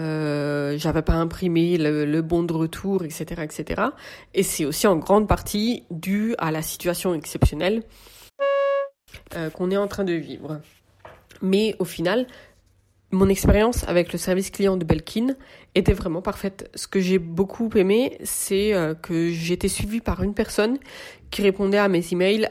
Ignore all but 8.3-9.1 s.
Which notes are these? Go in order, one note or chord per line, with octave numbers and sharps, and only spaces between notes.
C#5